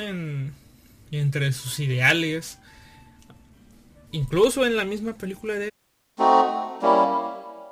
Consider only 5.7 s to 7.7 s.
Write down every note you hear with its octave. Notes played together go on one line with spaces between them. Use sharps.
A3 C4 D#4 F#4
G3 A#3 C#4 E4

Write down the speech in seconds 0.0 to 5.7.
en entre sus ideales. Incluso en la misma película de